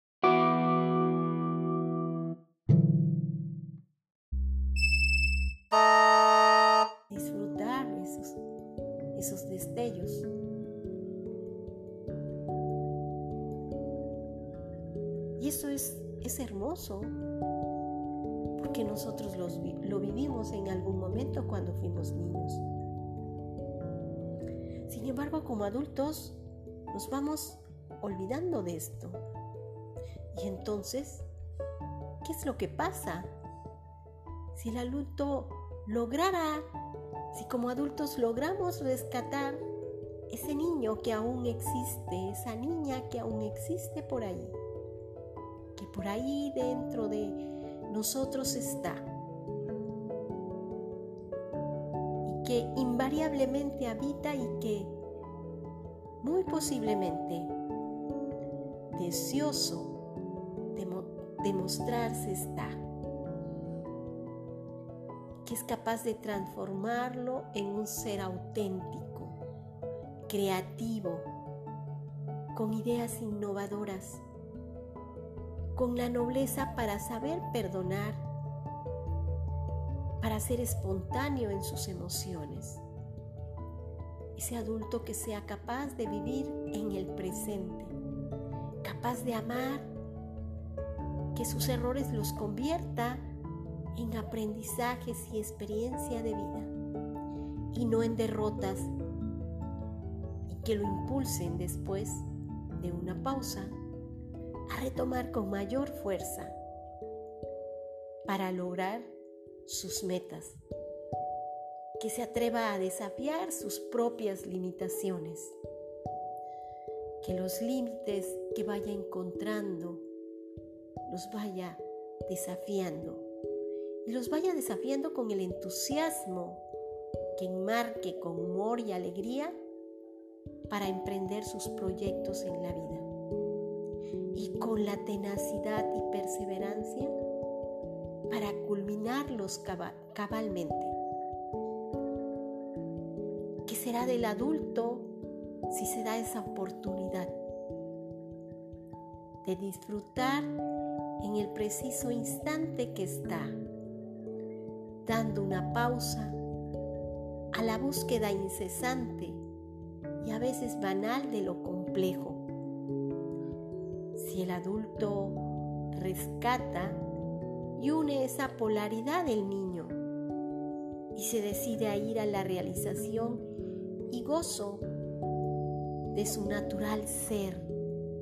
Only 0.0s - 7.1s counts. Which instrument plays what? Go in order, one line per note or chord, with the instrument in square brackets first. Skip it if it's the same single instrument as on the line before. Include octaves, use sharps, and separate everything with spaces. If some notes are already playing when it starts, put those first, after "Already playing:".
[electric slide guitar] E3 B3 E4 [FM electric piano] F#4 D6
[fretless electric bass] A#2 D3 E3 F#3
[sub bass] C2
[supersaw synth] E7
[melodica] A3 D#5 A#5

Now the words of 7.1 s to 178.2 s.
esos destellos. Y eso es, es hermoso que nosotros lo vivimos en algún momento cuando fuimos niños. Sin embargo, como adultos nos vamos olvidando de esto. Y entonces, ¿qué es lo que pasa? Si el adulto lograra, si como adultos logramos rescatar ese niño que aún existe, esa niña que aún existe por ahí, que por ahí dentro de nosotros está y que invariablemente habita y que muy posiblemente deseoso de, mostrarse está, que es capaz de transformarlo en un ser auténtico, creativo, con ideas innovadoras, con la nobleza para saber perdonar, para ser espontáneo en sus emociones. Ese adulto que sea capaz de vivir en el presente, capaz de amar, que sus errores los convierta en aprendizajes y experiencia de vida y no en derrotas que lo impulsen después de una pausa a retomar con mayor fuerza para lograr sus metas, que se atreva a desafiar sus propias limitaciones, que los límites que vaya encontrando los vaya desafiando y los vaya desafiando con el entusiasmo que enmarque con humor y alegría para emprender sus proyectos en la vida y con la tenacidad y perseverancia para culminarlos cabalmente. ¿Qué será del adulto si se da esa oportunidad de disfrutar en el preciso instante que está, dando una pausa a la búsqueda incesante y a veces banal de lo complejo? Si el adulto rescata y une esa polaridad del niño y se decide a ir a la realización y gozo de su natural ser,